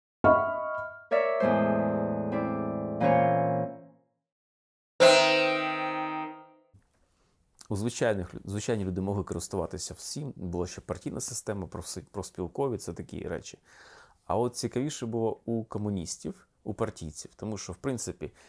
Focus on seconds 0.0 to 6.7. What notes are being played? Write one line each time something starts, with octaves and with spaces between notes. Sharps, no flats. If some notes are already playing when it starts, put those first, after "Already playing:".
D#5 E5 F#5 B5 C#6 F6
A#4 C#5 D5 E5
E2 A2 G#3 C5
C4 E4 D5
A#2 E3 A#3 C#4 C5 C#5
D#3 C4 B4 C5 E5